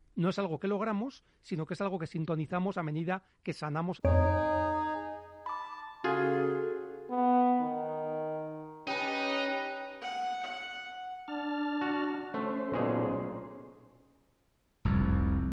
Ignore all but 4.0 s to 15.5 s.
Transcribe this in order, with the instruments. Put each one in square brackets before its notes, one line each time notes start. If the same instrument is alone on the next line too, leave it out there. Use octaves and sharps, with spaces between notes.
[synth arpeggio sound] F2 C#5 D7 [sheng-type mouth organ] D#4 G#4
[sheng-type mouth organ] A5 [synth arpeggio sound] B5 D6
[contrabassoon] C#3 [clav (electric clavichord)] F4 G#4 [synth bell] F#4 [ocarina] A4
[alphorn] B3
D#3
[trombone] C#4 [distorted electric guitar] D#4 [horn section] G4 B4 [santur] G5 A5
[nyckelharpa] F#5
F#5
[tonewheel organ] D4 A5 F6
[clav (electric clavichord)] F#4
[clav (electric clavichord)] A3 [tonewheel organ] C#4 C5
[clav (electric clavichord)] B1 A#2 G#4
[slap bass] F1 C2 F2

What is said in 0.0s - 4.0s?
No es algo que logramos, sino que es algo que sintonizamos a medida que sanamos